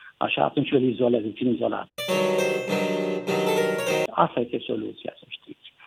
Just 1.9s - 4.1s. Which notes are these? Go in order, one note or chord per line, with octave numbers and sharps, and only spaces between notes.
D5
G2 D#3 F#3 C#5
C5
G2 D#3 F#3
G2 D#3 F#3
A4
A#4
C#5
D#3 F#3 C5